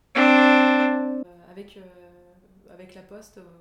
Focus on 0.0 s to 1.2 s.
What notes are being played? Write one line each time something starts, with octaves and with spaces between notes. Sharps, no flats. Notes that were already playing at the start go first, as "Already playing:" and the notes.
C4 D4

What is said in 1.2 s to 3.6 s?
avec avec la Poste euh,